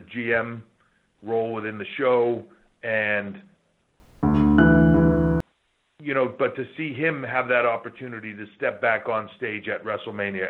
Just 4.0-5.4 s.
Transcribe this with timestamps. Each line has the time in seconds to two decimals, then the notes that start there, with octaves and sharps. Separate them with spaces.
4.23 D2
4.58 E3 F#6
4.94 E3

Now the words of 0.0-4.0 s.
GM role within the show. And